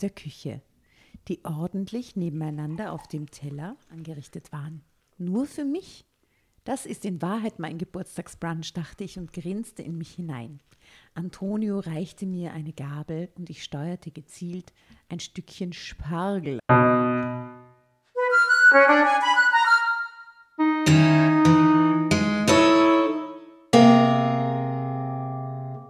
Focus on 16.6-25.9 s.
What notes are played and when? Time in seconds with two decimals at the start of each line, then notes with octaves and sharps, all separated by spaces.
16.69 B2
18.17 B4
18.31 F6
18.49 F#6
18.72 C#4
18.88 D4
19.05 G#5
19.22 B5
19.36 F#6
19.52 A#5
19.65 F6
20.59 D#4
20.86 D#3 C#4 E4
21.45 E3
22.11 G#3
22.48 D#4 E4 A4 C#5
23.73 C3 A#3 G#4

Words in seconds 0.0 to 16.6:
der Küche, die ordentlich nebeneinander auf dem Teller angerichtet waren. Nur für mich? Das ist in Wahrheit mein Geburtstagsbrunch, dachte ich und grinste in mich hinein. Antonio reichte mir eine Gabel und ich steuerte gezielt ein Stückchen Spargel